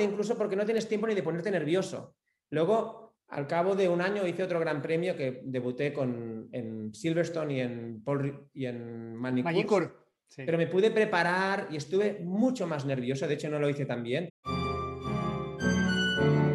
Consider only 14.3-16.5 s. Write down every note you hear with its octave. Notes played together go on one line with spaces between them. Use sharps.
E2 C3 F3 G#3 D6
D2 C3 F3 G#3 D6
E2 B2 F#3 A3 G6
F#6
F2 D3 F#3 A3